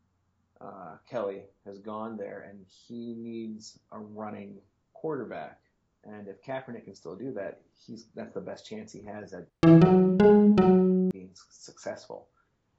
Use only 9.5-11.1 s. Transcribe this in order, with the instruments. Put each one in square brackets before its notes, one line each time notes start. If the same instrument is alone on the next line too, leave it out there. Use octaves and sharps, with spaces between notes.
[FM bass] E3
F#3
G#3
F#3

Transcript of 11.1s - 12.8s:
being successful.